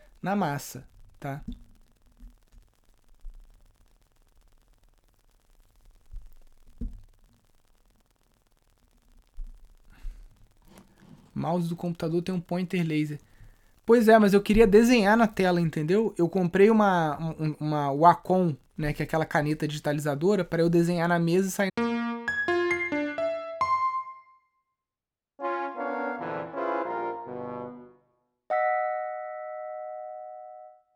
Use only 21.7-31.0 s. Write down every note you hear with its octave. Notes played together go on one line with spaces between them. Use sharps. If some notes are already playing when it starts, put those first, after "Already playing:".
A#3
G#6
F4
C7
D4
E5
C6
C#4 F4
B3 C#4 D4 A#4 C#5 F5
A#1 F2 A#2 D3 E3
C#4 E4 F4 G#4 B4 C5
A#1 G3 F4 A#4
G1 B2
D#5 F#5 E6 B6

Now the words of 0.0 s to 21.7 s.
na massa, tá? Mouse do computador tem um pointer laser. Pois é, mas eu queria desenhar na tela, entendeu? Eu comprei uma, uma, Wacom, né, que é aquela caneta digitalizadora, para eu desenhar na mesa e sair